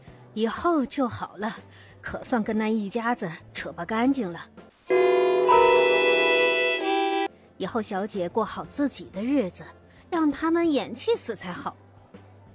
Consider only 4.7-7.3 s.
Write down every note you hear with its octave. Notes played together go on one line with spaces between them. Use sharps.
E2 G2 E3 F4 F#4
A#4 B4 E5 A#5 B5
E4 G4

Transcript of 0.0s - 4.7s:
以后就好了，可算跟那一家子扯巴干净了。